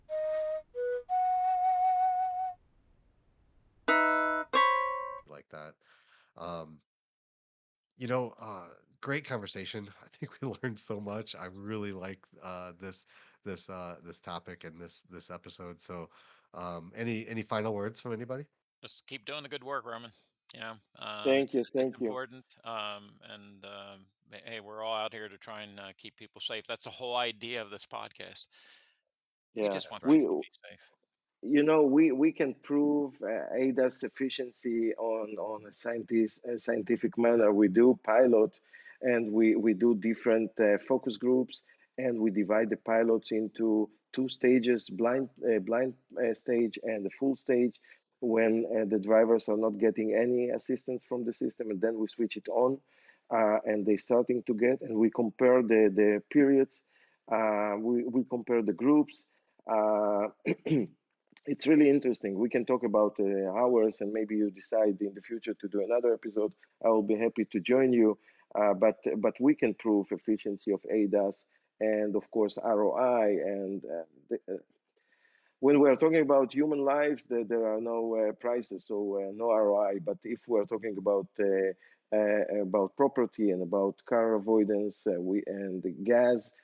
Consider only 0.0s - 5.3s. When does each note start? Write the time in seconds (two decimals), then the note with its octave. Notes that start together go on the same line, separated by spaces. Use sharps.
0.10 D#5
0.75 B4
1.10 F#5
3.88 D#4 B4 E5
4.53 C5 C#5 B5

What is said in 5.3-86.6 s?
like that. Um, you know, uh, great conversation. I think we learned so much. I really like uh, this this uh, this topic and this this episode. So, um, any any final words from anybody? Just keep doing the good work, Roman. You know, um, Thank it's you, it's thank you. important. Um, and um, hey, we're all out here to try and uh, keep people safe. That's the whole idea of this podcast. We Yeah, just want we to be safe. you know we we can prove uh, ADAS efficiency on on a scientific a scientific manner. We do pilot, and we we do different uh, focus groups, and we divide the pilots into two stages: blind uh, blind uh, stage and the full stage. When uh, the drivers are not getting any assistance from the system, and then we switch it on, uh, and they starting to get, and we compare the the periods. Uh, we we compare the groups. Uh, it's really interesting. We can talk about uh, hours, and maybe you decide in the future to do another episode. I will be happy to join you. Uh, but but we can prove efficiency of ADAS and of course ROI and uh, the, uh, when we are talking about human lives, there, there are no uh, prices, so no ROI. But if we are talking about about property and about car avoidance, we and the gas